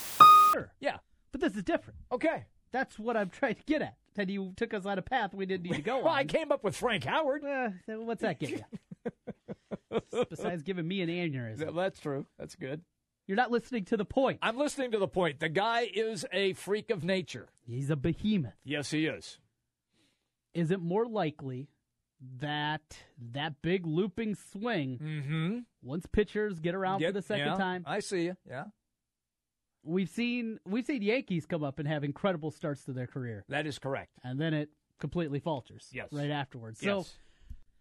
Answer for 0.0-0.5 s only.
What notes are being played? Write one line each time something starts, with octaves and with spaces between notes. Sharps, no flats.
D#6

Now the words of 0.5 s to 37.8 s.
sure. Yeah. But this is different. Okay. That's what I'm trying to get at. And you took us on a path we didn't need to go Well, on. I came up with Frank Howard. Uh, what's that get you? Besides giving me an aneurysm. That's true. That's good. You're not listening to the point. I'm listening to the point. The guy is a freak of nature. He's a behemoth. Yes, he is. Is it more likely that that big looping swing, once pitchers get around for the second Mm-hmm. yeah, time, I see you. Yeah. we've seen we've seen Yankees come up and have incredible starts to their career, That is correct. and then it completely falters. Yes. right afterwards. So Yes.